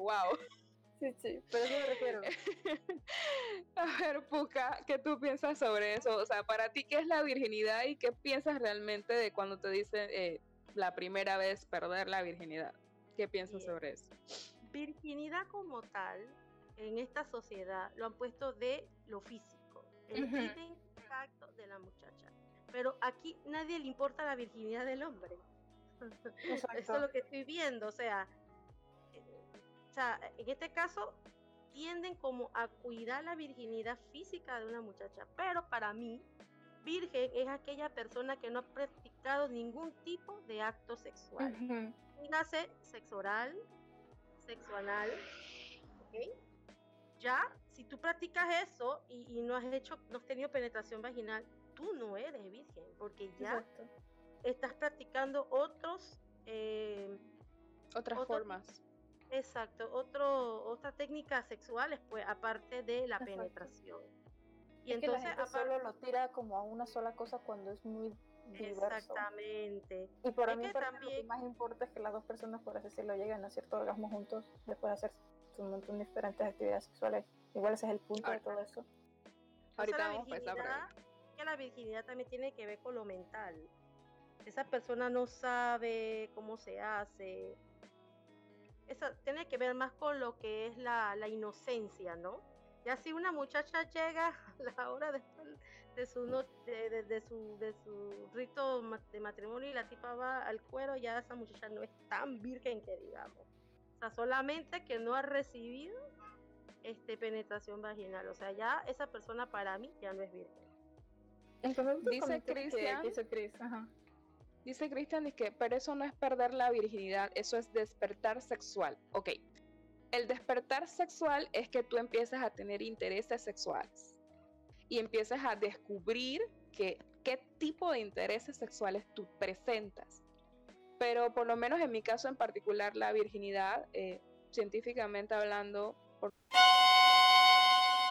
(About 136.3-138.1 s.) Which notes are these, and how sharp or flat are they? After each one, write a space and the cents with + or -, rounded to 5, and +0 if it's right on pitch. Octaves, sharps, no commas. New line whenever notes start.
F#5 +0 C6 +0